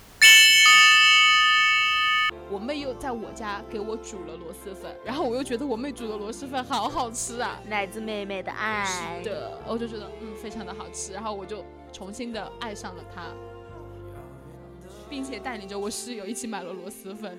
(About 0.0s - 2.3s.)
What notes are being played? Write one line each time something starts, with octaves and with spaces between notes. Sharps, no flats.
A6 C#7 E7 F#7 G7
D#6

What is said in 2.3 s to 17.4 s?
我妹又在我家给我煮了螺蛳粉，然后我又觉得我妹煮的螺蛳粉好好吃啊！来自妹妹的爱。是的，我就觉得嗯非常的好吃，然后我就重新的爱上了它，并且带领着我室友一起买了螺蛳粉。